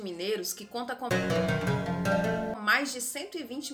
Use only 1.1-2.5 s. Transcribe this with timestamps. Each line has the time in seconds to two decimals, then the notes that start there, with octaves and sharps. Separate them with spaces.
1.11 F#2 F#3
1.30 E3
1.35 F#2
1.48 D#3
1.61 F#2
1.67 C#3
1.86 F3
2.05 G3
2.11 F3
2.24 A3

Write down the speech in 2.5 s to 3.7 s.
mais de 120